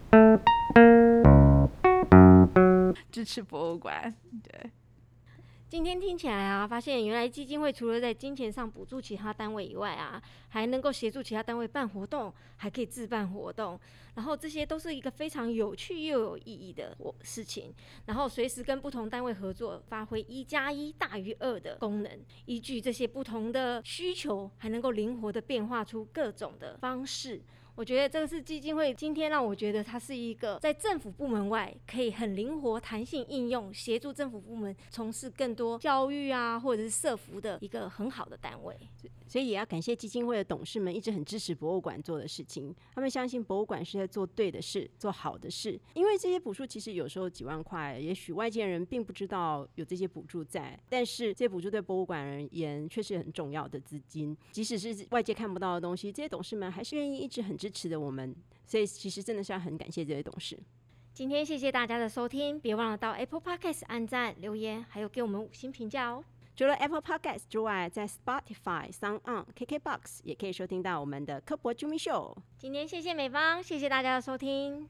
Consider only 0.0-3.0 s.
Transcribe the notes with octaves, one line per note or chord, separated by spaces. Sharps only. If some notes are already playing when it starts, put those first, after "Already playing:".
A3
A#5
A#3
C#2
F#4
F#2
F#3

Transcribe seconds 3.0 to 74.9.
支持博物馆。对。今天听起来啊，发现原来基金会除了在金钱上补助其他单位以外啊，还能够协助其他单位办活动，还可以自办活动，然后这些都是一个非常有趣又有意义的我事情。然后随时跟不同单位合作，发挥一加一大于二的功能。依据这些不同的需求，还能够灵活的变化出各种的方式。我觉得这个是基金会今天让我觉得它是一个在政府部门外可以很灵活、弹性应用，协助政府部门从事更多教育啊，或者是社服的一个很好的单位。所以也要感谢基金会的董事们一直很支持博物馆做的事情，他们相信博物馆是在做对的事、做好的事。因为这些补助其实有时候几万块，也许外界人并不知道有这些补助在，但是这些补助对博物馆而言却是很重要的资金。即使是外界看不到的东西，这些董事们还是愿意一直很支。支持的我们，所以其实真的是要很感谢这位董事。今天谢谢大家的收听，别忘了到 Apple Podcast 按赞、留言，还有给我们五星评价哦。除了 Apple Podcast 之外，在 Spotify、Sound On、KKBox 也可以收听到我们的科博 Jimmy Show。今天谢谢美方，谢谢大家的收听。